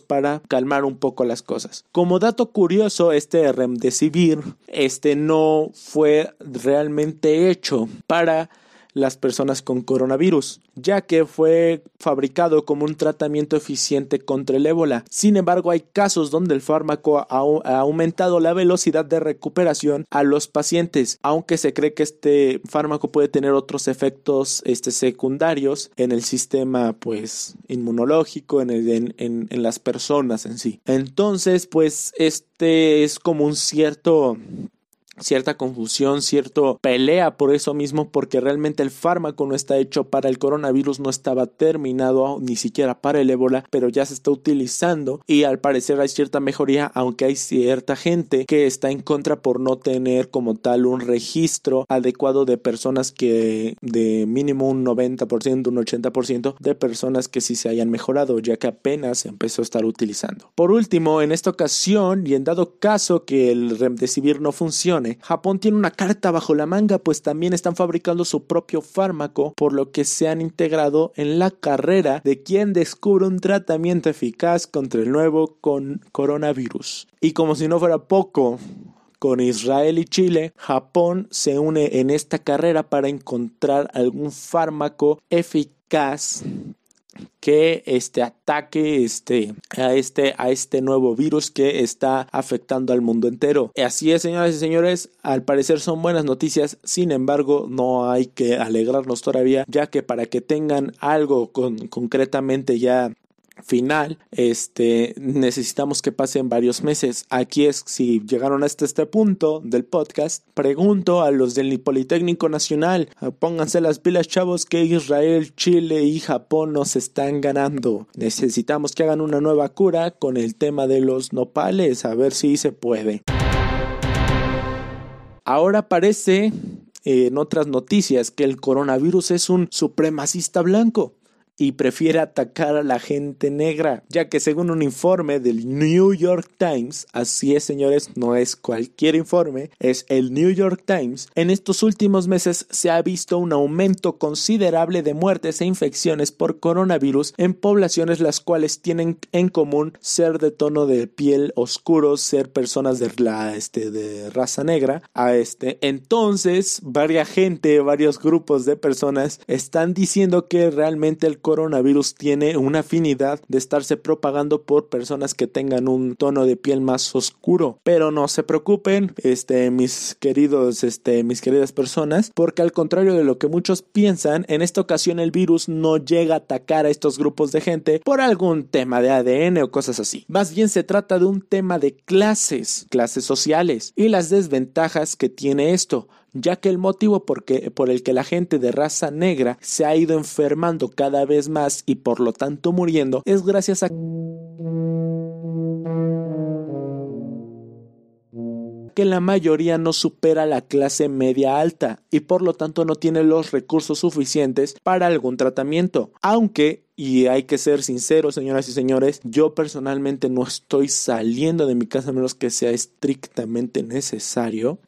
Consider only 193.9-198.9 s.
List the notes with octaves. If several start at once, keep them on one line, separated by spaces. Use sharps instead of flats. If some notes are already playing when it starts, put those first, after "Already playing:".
Already playing: E3
E3
E3
E3
D#3
C#3
A#2
A#2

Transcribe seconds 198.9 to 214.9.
que la mayoría no supera la clase media alta y por lo tanto no tiene los recursos suficientes para algún tratamiento, aunque y hay que ser sinceros, señoras y señores, yo personalmente no estoy saliendo de mi casa a menos que sea estrictamente necesario.